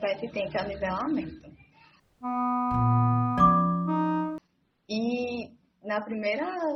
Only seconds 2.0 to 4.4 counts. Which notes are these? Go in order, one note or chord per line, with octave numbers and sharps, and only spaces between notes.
B3
A#2 D#3
F3 C#4 D5 D6
D#4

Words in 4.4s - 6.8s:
E na primeira